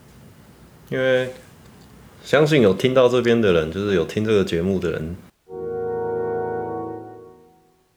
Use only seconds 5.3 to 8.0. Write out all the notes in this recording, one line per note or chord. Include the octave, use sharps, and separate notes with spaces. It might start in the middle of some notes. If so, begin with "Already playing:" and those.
E2 A2 D#3 F#4 A#4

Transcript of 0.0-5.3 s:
因为相信有听到这边的人，就是有听这个节目的人。